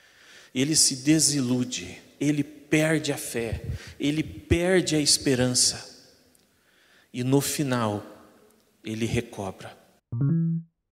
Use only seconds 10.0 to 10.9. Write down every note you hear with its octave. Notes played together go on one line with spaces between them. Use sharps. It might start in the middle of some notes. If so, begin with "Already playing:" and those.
A#2
C#3
E3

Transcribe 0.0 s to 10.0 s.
Ele se desilude, ele perde a fé, ele perde a esperança. E no final, ele recobra,